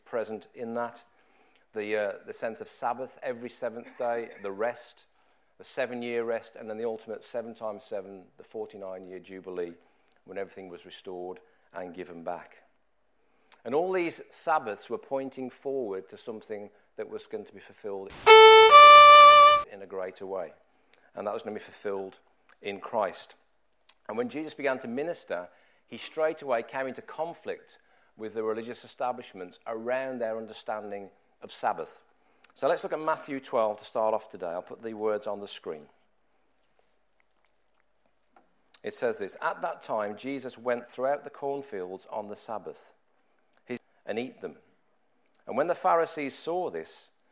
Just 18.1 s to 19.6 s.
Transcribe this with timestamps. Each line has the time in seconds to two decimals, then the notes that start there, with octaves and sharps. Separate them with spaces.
18.26 A4
18.71 D5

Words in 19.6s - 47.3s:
in a greater way. And that was going to be fulfilled in Christ. And when Jesus began to minister, he straight away came into conflict with the religious establishments around their understanding of Sabbath. So let's look at Matthew 12 to start off today. I'll put the words on the screen. It says this At that time, Jesus went throughout the cornfields on the Sabbath and eat them. And when the Pharisees saw this,